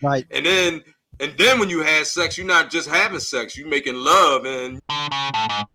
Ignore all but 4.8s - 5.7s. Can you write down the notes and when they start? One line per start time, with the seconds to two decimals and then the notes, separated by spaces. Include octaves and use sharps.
4.90 D3
5.12 C#3
5.34 A2
5.49 G#2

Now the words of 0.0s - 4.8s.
Right. And then and then when you have sex, you're not just having sex, you're making love, and